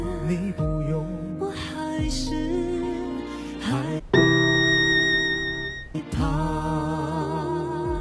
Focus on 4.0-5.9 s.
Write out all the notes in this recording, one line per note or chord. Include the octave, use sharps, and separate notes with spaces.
C3 E3 A#6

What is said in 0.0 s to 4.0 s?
你不用，我还是害